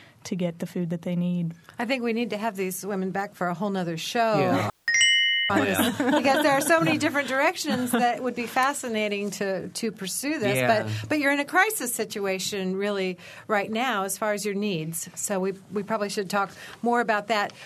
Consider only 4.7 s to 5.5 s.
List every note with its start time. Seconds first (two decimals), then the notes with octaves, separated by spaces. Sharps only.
4.88 A#6
4.94 C7
5.01 F#7